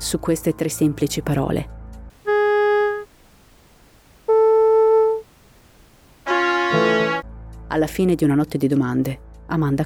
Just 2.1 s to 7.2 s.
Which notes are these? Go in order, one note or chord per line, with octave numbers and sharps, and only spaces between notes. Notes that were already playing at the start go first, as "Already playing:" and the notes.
G#4
A4
C#4 F4
E3 A3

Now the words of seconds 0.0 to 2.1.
su queste tre semplici parole.